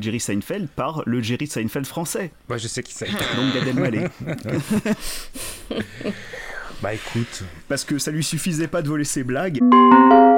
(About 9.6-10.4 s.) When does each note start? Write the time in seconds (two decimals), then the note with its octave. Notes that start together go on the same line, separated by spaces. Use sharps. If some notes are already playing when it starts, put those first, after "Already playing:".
Already playing: B3
9.72 G4 C6
9.91 C4 A#5
10.11 G#4 F5